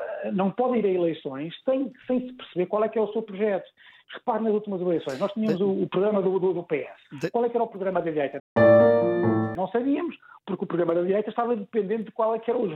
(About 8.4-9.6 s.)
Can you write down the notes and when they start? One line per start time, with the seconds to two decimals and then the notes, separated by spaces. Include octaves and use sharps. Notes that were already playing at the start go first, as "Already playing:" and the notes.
8.56 A2 D5
8.80 A#3
9.01 F3
9.23 A2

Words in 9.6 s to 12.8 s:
Não sabíamos, porque o programa da direita estava dependente de qual é que eram os